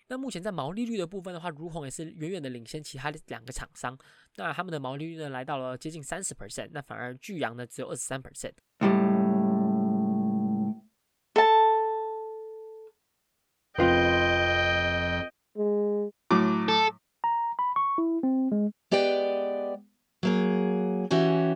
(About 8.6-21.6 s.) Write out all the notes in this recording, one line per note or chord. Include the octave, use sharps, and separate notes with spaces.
C#2 A2 G3
A4 A5
F1 F2 F3 C4 F4 B4 D#5 G5
G#3
A2 F#3 D6
A4
A#5
B5
C#6
E4
C4
G#3
G#3 B3 G4 D5 G5
F#3 A#3 G#4
E3 C#4 F#4 G4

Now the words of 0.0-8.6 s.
那目前在毛利率的部分的话，如虹也是远远的领先其他两个厂商。那他们的毛利率呢，来到了接近三十 percent。那反而巨阳呢，只有二十三 percent。